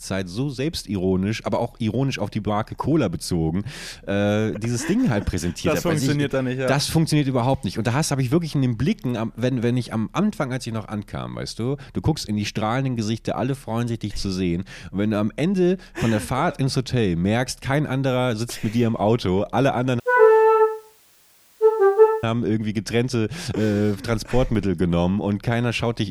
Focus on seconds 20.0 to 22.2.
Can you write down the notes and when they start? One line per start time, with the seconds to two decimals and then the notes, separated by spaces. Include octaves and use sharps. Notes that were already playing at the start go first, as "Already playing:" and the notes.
20.06 B4
20.18 A4
21.61 A4
21.79 G4
21.97 A4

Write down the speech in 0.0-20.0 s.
Zeit so selbstironisch, aber auch ironisch auf die Marke Cola bezogen, äh, dieses Ding halt präsentiert Das habe. Also funktioniert ich, da nicht, ja. Das funktioniert überhaupt nicht. Und da hast habe ich wirklich in den Blicken, wenn, wenn ich am Anfang, als ich noch ankam, weißt du, du guckst in die strahlenden Gesichter, alle freuen sich, dich zu sehen. Und wenn du am Ende von der Fahrt ins Hotel merkst, kein anderer sitzt mit dir im Auto, alle anderen